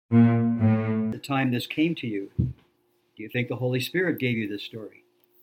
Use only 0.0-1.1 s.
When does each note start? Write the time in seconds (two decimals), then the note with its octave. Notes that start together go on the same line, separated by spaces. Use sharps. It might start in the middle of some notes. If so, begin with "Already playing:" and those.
0.11 A#2
0.58 A2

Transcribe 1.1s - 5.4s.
the time this came to you? Do you think the Holy Spirit gave you this story?